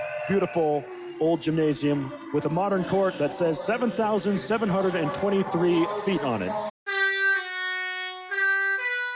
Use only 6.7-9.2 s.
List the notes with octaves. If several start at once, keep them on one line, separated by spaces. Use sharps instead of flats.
G4
F#4
G4
B4